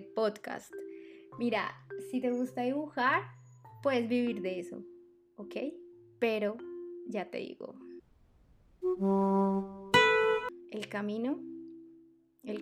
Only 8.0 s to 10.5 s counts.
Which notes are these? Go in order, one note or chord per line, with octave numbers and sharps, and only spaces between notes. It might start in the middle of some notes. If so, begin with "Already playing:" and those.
F#4
G3
A4 B4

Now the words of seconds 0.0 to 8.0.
podcast. Mira, si te gusta dibujar, puedes vivir de eso, ¿ok? Pero ya te digo,